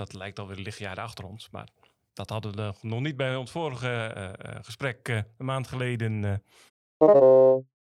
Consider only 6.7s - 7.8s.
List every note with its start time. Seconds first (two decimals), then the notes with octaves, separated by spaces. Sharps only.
7.01 D#3
7.08 G#3
7.14 C#3
7.21 C3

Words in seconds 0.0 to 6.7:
Dat lijkt alweer lichtjaren achter ons. Maar dat hadden we nog niet bij ons vorige gesprek een maand geleden